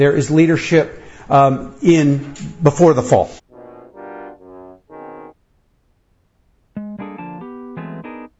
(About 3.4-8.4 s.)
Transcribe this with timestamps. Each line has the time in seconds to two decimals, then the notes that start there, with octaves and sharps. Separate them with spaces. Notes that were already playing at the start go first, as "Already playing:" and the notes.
3.51 A#1 B2
3.94 B2 G3 D4 F4 A#4
4.38 F#2
4.90 B2 D#3 C4 C#4 G#4
6.77 G#3
6.99 G3 G#3 A#3 D4 G#4 A4
7.18 D3 F3 A#3 D4 A5
7.41 B3 G4
7.77 E3 F#3 G#3 A3 B3 C4
8.04 B3 D4 D#4 G#4 A#4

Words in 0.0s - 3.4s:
There is leadership. um, in before the fall.